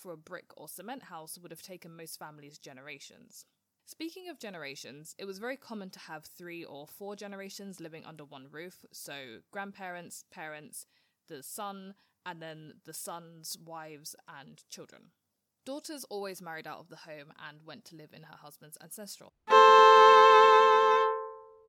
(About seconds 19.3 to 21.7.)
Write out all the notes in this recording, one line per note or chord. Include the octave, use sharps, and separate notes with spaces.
A4 C5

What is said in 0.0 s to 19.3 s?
for a brick or cement house would have taken most families generations. Speaking of generations, it was very common to have three or four generations living under one roof, so grandparents, parents, the son, and then the sons, wives, and children. Daughters always married out of the home and went to live in her husband's ancestral